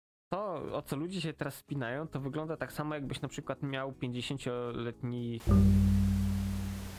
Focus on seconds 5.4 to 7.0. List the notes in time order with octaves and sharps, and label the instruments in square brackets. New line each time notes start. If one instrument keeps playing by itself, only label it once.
[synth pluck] A1 F#2 G3